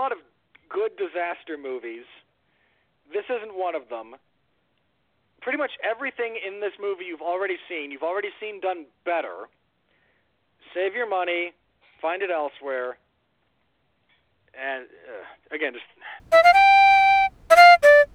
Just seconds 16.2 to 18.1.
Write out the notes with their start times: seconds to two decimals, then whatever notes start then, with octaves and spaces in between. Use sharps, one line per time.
16.32 E5
16.44 F5
16.54 G5
17.50 E5
17.56 F5
17.83 D5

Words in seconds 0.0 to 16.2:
lot of good disaster movies. This isn't one of them. Pretty much everything in this movie you've already seen. You've already seen done better. Save your money, find it elsewhere. And uh, again, just